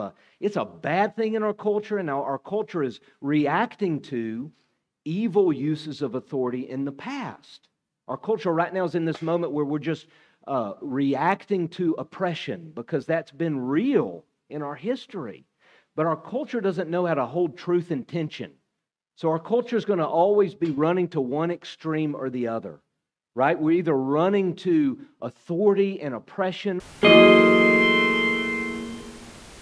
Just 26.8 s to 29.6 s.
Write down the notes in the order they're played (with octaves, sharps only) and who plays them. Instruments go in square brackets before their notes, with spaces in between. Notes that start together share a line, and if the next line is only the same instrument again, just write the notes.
[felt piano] E3 F#3 [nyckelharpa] A3 C6 [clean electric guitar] A#3 D#5 [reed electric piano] G#4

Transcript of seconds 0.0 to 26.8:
a it's a bad thing in our culture, and now our culture is reacting to evil uses of authority in the past. Our culture right now is in this moment where we're just uh, reacting to oppression because that's been real in our history. But our culture doesn't know how to hold truth in tension. So our culture is going to always be running to one extreme or the other, right? We're either running to authority and oppression